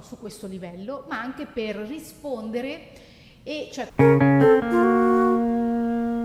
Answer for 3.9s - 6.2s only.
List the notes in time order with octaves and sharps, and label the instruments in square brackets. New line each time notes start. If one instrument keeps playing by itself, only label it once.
[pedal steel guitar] C#3 C#4 [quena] A#4
[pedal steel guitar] C#3 C#4
[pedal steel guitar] C4 [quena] A4
[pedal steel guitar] A#3
[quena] F4
F#4